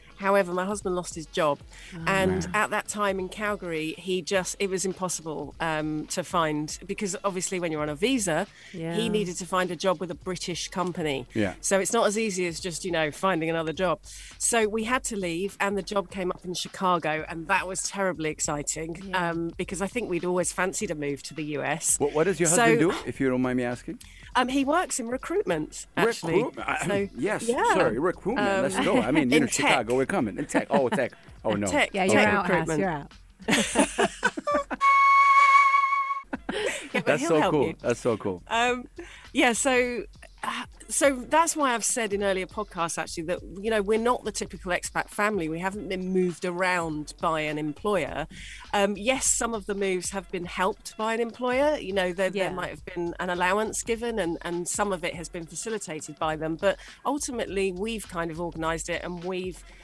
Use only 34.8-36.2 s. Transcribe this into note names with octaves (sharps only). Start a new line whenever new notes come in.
C#6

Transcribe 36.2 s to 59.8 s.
Yeah, but That's he'll so cool. you. That's so cool. Um, yeah, so uh, so that's why I've said in earlier podcasts actually that you know we're not the typical expat family. We haven't been moved around by an employer. Um, yes, some of the moves have been helped by an employer. You know, there, Yeah. there might have been an allowance given, and and some of it has been facilitated by them. But ultimately, we've kind of organised it, and we've